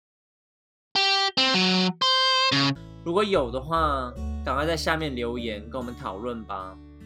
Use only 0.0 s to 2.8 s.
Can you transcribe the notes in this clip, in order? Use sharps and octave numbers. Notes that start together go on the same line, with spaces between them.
G4
C4
F#3
C5
C#3